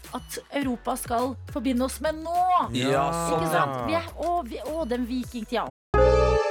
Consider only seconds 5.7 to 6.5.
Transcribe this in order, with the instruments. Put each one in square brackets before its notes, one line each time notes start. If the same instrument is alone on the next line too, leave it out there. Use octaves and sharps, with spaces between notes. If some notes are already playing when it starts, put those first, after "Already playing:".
[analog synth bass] B1 [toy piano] D4 C5 [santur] G#4 [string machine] A4 D5 A5